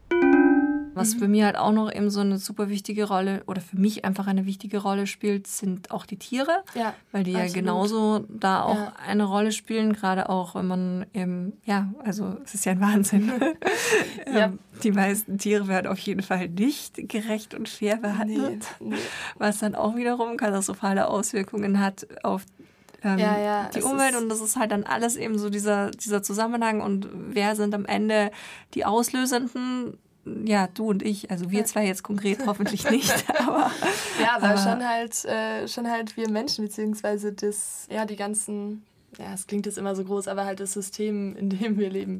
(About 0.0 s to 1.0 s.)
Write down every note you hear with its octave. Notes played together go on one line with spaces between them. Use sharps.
F4
C#4
D4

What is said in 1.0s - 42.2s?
Was mhm. für mich halt auch noch eben so eine super wichtige Rolle oder für mich einfach eine wichtige Rolle spielt, sind auch die Tiere, ja, weil die absolut. ja genauso da auch ja. eine Rolle spielen, gerade auch wenn man eben, ja, also es ist ja ein Wahnsinn. ja. Ähm, die meisten Tiere werden auf jeden Fall nicht gerecht und fair behandelt, nee, nee. was dann auch wiederum katastrophale Auswirkungen hat auf ähm, ja, ja, die Umwelt und das ist halt dann alles eben so dieser, dieser Zusammenhang und wer sind am Ende die Auslösenden? Ja, du und ich. Also wir zwei jetzt konkret hoffentlich nicht, aber. Ja, aber, aber schon halt, äh, schon halt wir Menschen, beziehungsweise das, ja, die ganzen, ja, es klingt jetzt immer so groß, aber halt das System, in dem wir leben,